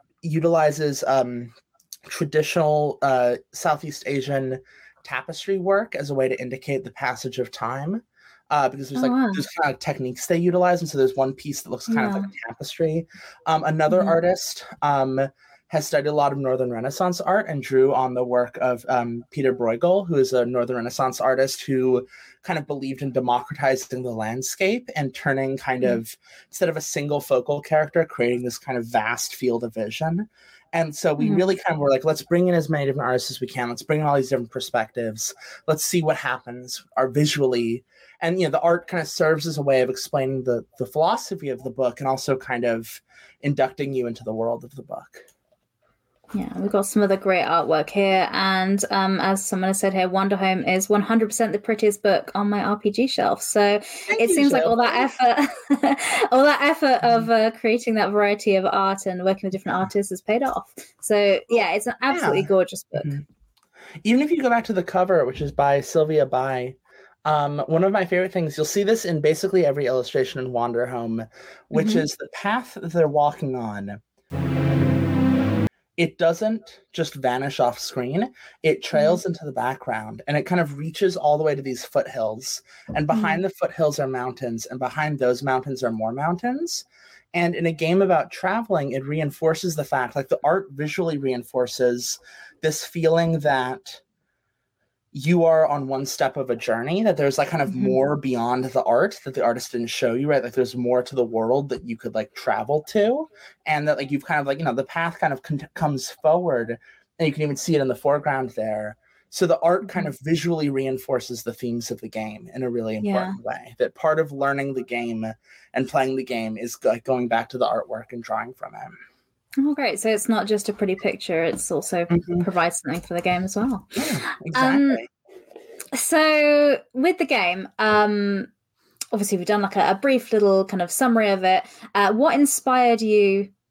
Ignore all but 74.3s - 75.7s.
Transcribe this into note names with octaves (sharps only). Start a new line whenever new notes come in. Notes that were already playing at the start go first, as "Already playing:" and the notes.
Already playing: F2 C#3 E3
C4
G2 E3
C4
G#2 E3 A#3 C#4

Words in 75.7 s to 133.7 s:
it doesn't just vanish off screen it trails mm-hmm. into the background and it kind of reaches all the way to these foothills and behind mm-hmm. the foothills are mountains and behind those mountains are more mountains and in a game about traveling it reinforces the fact like the art visually reinforces this feeling that you are on one step of a journey that there's like kind of mm-hmm. more beyond the art that the artist didn't show you right like there's more to the world that you could like travel to and that like you've kind of like you know the path kind of con- comes forward and you can even see it in the foreground there so the art kind of visually reinforces the themes of the game in a really important yeah. way that part of learning the game and playing the game is like going back to the artwork and drawing from it Oh, great! So it's not just a pretty picture; it's also mm-hmm. provides something for the game as well. Yeah, exactly. Um, so with the game, um, obviously we've done like a, a, brief little kind of summary of it. Uh, what inspired you